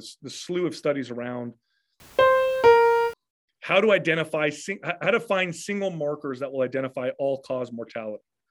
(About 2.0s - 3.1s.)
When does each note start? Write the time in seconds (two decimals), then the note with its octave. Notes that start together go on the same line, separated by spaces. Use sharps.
2.19 C5
2.64 A#4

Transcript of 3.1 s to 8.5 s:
how to identify how to find single markers that will identify all cause mortality